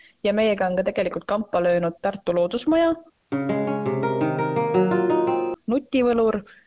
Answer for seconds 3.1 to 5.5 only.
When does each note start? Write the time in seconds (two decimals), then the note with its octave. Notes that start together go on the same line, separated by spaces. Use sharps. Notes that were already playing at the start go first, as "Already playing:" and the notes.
3.32 C#3
3.49 G#3
3.67 C#4
3.86 C3
4.03 A#4
4.21 D#3
4.38 A#4
4.56 A#3
4.74 F#3
4.91 F4
5.10 D#4
5.27 C4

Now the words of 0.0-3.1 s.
ja meiega on ka tegelikult kampa löönud Tartu Loodusmaja,